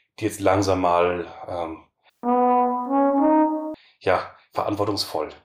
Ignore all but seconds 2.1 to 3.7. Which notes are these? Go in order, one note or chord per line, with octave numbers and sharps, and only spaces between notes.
B3
C#4
D#4